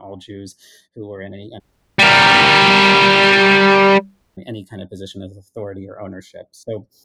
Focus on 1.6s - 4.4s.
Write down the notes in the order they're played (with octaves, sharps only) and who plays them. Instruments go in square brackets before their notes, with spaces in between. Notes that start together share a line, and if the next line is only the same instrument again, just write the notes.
[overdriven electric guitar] G3 A#4